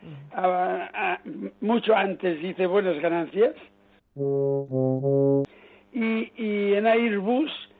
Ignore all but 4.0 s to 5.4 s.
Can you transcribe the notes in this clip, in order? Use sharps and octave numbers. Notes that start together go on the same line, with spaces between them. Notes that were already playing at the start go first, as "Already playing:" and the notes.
C#3
C3
C#3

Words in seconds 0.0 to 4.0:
Ah, ah, mucho antes hice buenas ganancias,